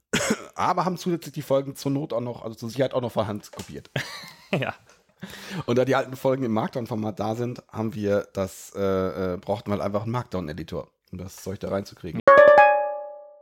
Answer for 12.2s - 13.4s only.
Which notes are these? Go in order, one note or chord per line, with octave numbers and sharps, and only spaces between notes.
C#5
D5
D5
G#5